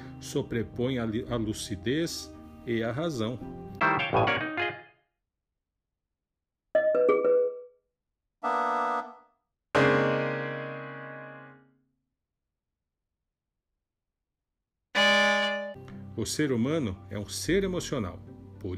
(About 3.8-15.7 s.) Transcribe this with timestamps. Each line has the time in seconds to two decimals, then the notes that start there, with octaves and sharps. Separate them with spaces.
3.81 D#3 G3 A3 E4 C5
3.99 C#5 F5 G5 A5
4.13 A1 G2 B2 G#5
4.27 A#3 C#4 C#5 D5 F#5
4.41 D#4
4.57 F4 G#4 D#5
6.75 D#5
6.95 B4
7.09 G#4
7.25 B4
8.43 A#3 B3 D4 E5
9.75 C#3 G#3 A#3 C4 D4 D#4
14.94 G#3 D5